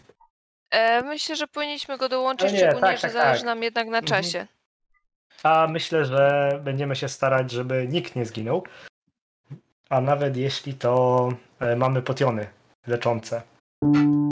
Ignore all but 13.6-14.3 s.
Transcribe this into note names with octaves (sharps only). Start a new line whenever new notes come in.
D3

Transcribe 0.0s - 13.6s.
E, myślę, że powinniśmy go dołączyć, No nie, szczególnie, tak, że tak, zależy tak. nam jednak na Mhm. czasie. A myślę, że będziemy się starać, żeby nikt nie zginął. A nawet jeśli to e, mamy potiony leczące.